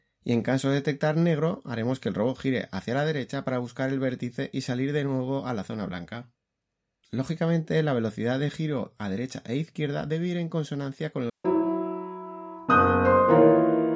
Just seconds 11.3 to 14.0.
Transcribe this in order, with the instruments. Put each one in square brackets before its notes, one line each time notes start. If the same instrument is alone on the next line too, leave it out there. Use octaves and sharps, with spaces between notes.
[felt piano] F#3 E4
F#1 B3 D#6 F#6 G6
C5 C6
D#3 E3 A#3 F4 A#4 C#5